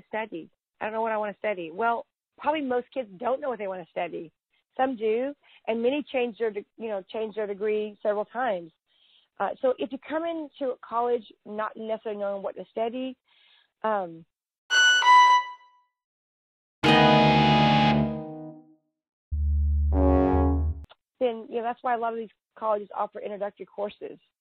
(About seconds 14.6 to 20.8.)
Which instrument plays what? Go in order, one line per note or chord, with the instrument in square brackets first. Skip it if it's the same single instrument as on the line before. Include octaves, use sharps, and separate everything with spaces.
[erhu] F#6
B5
[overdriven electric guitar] D2 [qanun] D#3 B3 D#5 [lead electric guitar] F3 G#4
[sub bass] D2
[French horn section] F#2 C#3 C#4
[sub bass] D#2